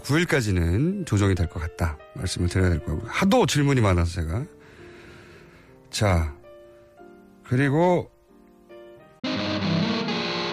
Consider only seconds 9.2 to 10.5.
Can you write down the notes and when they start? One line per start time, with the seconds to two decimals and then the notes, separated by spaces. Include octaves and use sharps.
9.24 C4 D#4
9.36 G2 D#4
9.61 G2 E3
9.82 A3 A#3
10.08 F3 G#4